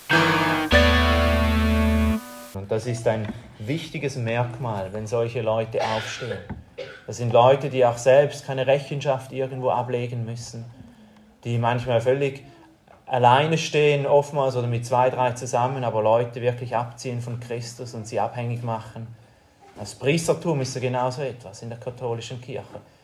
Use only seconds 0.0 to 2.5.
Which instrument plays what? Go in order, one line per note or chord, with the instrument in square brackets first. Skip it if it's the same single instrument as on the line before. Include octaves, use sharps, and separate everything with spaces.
[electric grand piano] G1 E3 G6 [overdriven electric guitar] D#3
[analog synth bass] D#2 [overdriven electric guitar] A3 C#5 [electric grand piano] B3 D5 A6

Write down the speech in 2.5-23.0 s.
Und das ist ein wichtiges Merkmal, wenn solche Leute aufstehen. Das sind Leute, die auch selbst keine Rechenschaft irgendwo ablegen müssen, die manchmal völlig alleine stehen, oftmals oder mit zwei, drei zusammen, aber Leute wirklich abziehen von Christus und sie abhängig machen. Das Priestertum ist ja genauso etwas in der katholischen Kirche